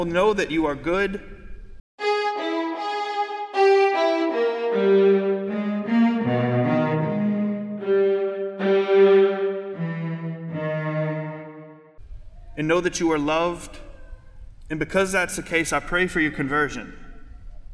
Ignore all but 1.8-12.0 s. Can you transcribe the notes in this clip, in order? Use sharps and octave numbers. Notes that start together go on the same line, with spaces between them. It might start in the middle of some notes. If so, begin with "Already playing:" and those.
G#4
E4
G#4
G4
E4
A#3
G3
G#3
A#3
B2
D#3
G#3
G3
G3
E3
D#3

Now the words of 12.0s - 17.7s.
and know that you are loved. And because that's the case, I pray for your conversion.